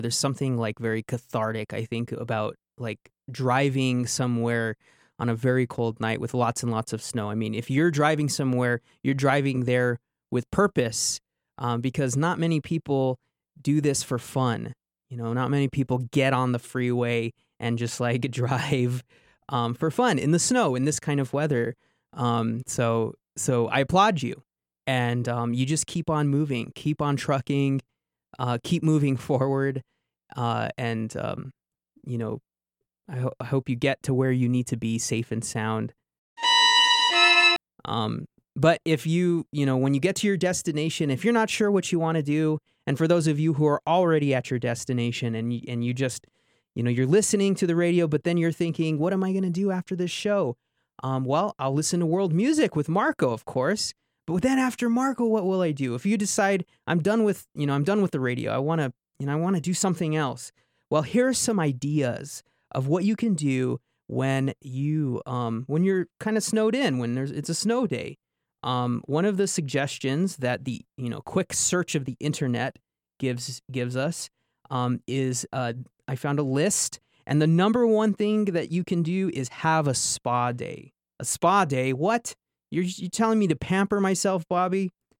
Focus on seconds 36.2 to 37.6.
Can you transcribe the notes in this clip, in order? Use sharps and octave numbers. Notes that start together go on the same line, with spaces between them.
A#5 B5
F4 E6